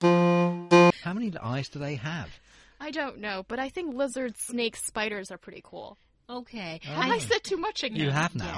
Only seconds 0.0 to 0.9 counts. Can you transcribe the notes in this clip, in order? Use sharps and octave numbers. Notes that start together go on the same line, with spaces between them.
F3
F3